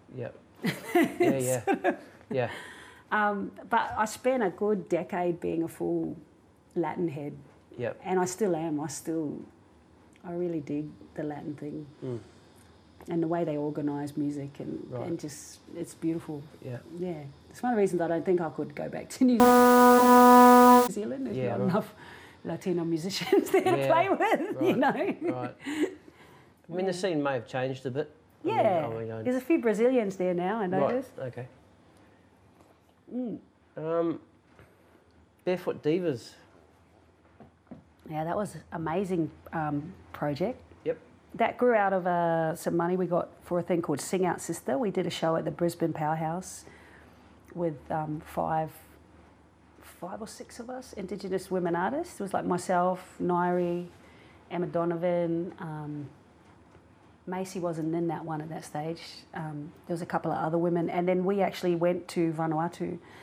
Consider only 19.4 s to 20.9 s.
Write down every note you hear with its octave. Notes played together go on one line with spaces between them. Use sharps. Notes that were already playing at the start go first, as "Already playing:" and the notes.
Already playing: B3
B3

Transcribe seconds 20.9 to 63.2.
Zealand. There's Yeah, not right. enough Latino musicians there to play with, you know. Right. I mean, the scene may have changed a bit. I mean, Yeah, I mean, I- there's a few Brazilians there now. I right. noticed. Okay. Mm. Um, Barefoot Divas. Yeah, that was amazing um, project. Yep. That grew out of uh, some money we got for a thing called Sing Out Sister. We did a show at the Brisbane Powerhouse with um, five, five or six of us, Indigenous women artists. It was like myself, Ngaiire, Emma Donovan. Um, Maisey wasn't in that one at that stage. Um, there was a couple of other women, and then we actually went to Vanuatu